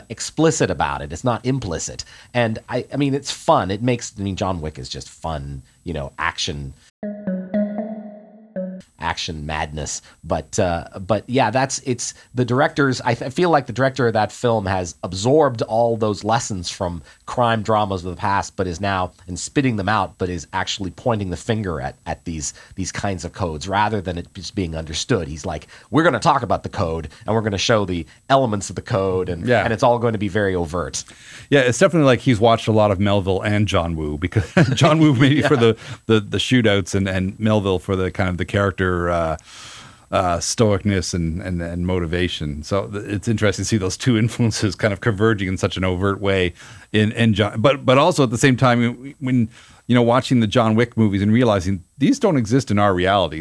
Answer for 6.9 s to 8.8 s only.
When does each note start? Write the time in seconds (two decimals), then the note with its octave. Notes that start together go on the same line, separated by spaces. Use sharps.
7.03 G#3
7.27 F#3
7.54 G#3
7.78 A3
8.56 F#3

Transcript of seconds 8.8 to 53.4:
action madness. But uh, but yeah, that's it's the directors. I, th- I feel like the director of that film has absorbed all those lessons from crime dramas of the past, but is now and spitting them out, but is actually pointing the finger at at these these kinds of codes rather than it just being understood. He's like, we're going to talk about the code and we're going to show the elements of the code, and Yeah. and it's all going to be very overt. Yeah, it's definitely like he's watched a lot of Melville and John Woo because John Woo maybe for the, the the shootouts and and Melville for the kind of the character uh, uh, stoicness and, and and motivation. So th- it's interesting to see those two influences kind of converging in such an overt way in in John, but but also at the same time when you know, watching the John Wick movies and realizing these don't exist in our reality.